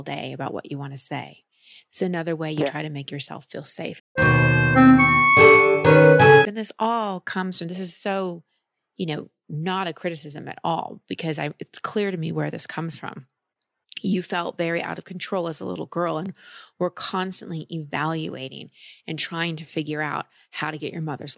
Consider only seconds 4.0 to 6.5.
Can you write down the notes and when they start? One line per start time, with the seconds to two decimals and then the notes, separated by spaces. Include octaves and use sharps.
4.18 D#2 B2 C5
4.76 C4
4.99 C#6
5.37 D3 G4 A4
5.84 D#3 C#4 B4 C#5
6.19 C#3 A4 G#5